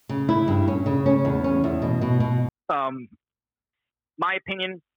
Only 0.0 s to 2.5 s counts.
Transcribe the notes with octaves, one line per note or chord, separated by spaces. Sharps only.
C#3
E4
G2
C#4
C#3
C#4
E2
C#4
E2
B2
B2
B2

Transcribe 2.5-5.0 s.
Um, my opinion,